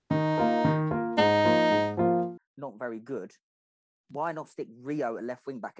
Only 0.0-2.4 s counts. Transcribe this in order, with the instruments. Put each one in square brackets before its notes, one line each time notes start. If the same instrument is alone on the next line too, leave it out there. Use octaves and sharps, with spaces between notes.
[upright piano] D#3 [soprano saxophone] D#4
[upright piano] A#3 F4 A#4
D#3
A#3 F4 A#4
[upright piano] G#2 [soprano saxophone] D#4
[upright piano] F3 A#3 F4
G#2
F3 A#3 F4